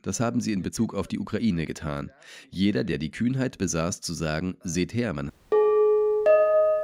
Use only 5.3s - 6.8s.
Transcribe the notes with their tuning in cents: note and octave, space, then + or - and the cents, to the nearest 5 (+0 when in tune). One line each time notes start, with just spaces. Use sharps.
G#4 +35
D#5 +5